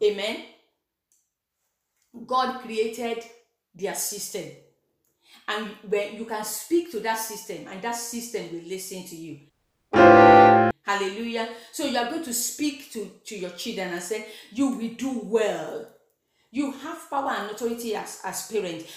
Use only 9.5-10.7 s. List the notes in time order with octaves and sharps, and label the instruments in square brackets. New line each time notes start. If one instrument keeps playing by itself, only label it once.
[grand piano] A2 F4 C5 [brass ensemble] D4 E4 B4 [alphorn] G4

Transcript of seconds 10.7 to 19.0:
Hallelujah. So you are going to speak to, to your children and say, You will do well. You have power and authority as, as parents.